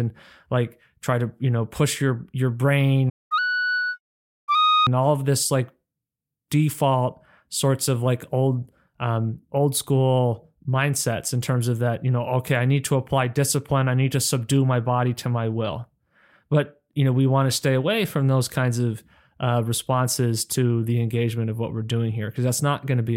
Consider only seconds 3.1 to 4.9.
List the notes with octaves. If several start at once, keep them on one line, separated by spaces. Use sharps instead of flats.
D#6
F#6
D6
D#6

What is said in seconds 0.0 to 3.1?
and like try to you know push your your brain